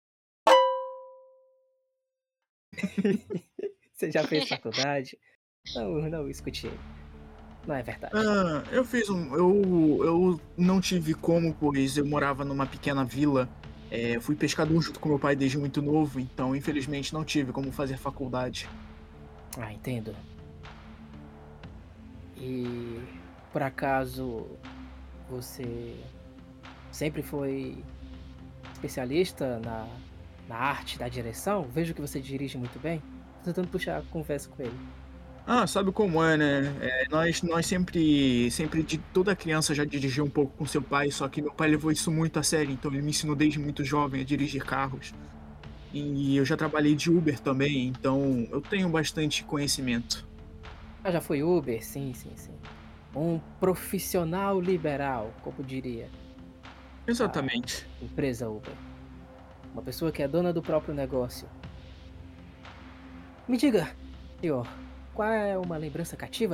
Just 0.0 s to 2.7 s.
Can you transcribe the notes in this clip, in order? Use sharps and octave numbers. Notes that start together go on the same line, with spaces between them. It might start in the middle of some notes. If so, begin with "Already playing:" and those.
A3 C5 B5